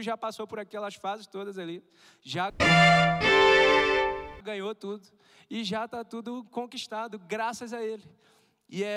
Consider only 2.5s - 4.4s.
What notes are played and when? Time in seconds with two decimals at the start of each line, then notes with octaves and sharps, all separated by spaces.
2.61 E3 D5 F5
3.23 D4 G4 A4 C5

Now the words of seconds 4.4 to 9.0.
ganhou tudo e já está tudo conquistado, graças a Ele. E é